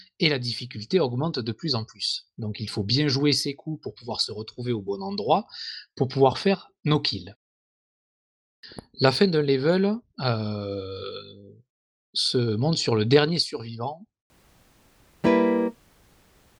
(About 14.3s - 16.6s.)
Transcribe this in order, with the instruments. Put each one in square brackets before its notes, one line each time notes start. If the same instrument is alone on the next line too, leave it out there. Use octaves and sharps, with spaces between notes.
[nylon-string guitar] G3 A#3 E4 B4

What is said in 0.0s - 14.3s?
et la difficulté augmente de plus en plus. Donc il faut bien jouer ses coups pour pouvoir se retrouver au bon endroit, pour pouvoir faire nos kills. La fin d'un level euh, se monte sur le dernier survivant